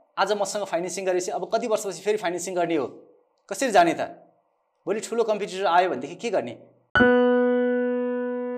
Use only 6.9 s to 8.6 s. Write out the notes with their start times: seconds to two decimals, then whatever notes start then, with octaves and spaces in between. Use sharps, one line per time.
6.95 B3 F#6